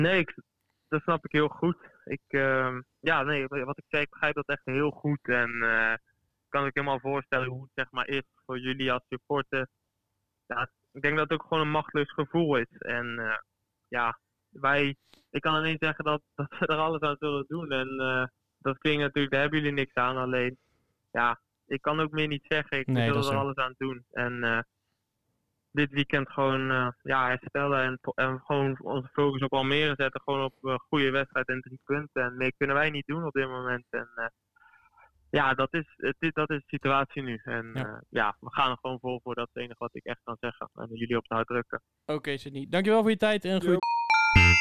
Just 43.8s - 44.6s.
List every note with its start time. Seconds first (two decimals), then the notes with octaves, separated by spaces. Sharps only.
43.83 A#5
44.10 A5 F6 D7
44.36 F2 C7 E7 F7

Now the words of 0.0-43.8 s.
Nee, ik, dat snap ik heel goed. Ik, ehm, ja, nee, wat ik zei, ik begrijp dat echt heel goed. En eh kan ik helemaal voorstellen hoe het zeg maar is voor jullie als supporter. Ja, ik denk dat het ook gewoon een machteloos gevoel is. En eh, ja, wij, ik kan alleen zeggen dat, dat we er alles aan zullen doen. En eh, dat klinkt natuurlijk, daar hebben jullie niks aan. Alleen, ja, ik kan ook meer niet zeggen. Ik Nee, wil er alles aan doen. En dit weekend gewoon eh, ja, herstellen en, en gewoon onze focus op Almere zetten. Gewoon op een goede wedstrijd en drie punten. En meer kunnen wij niet doen op dit moment. En eh, ja, dat is, het, is- dat is de situatie nu. En Ja. ja. ja, we gaan er gewoon vol voor. Dat is het enige wat ik echt kan zeggen. En jullie op het hart drukken. Oké, Sydney. Dankjewel voor je tijd en een goede.